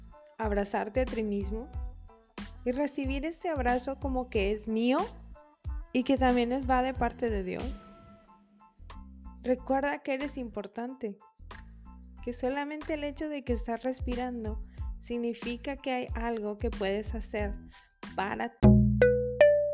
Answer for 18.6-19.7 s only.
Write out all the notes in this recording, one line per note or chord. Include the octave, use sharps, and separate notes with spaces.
C2 B2 G#3
B4
D5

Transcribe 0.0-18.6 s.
abrazarte a ti mismo y recibir este abrazo como que es mío y que también es va de parte de Dios? Recuerda que eres importante, que solamente el hecho de que estás respirando significa que hay algo que puedes hacer para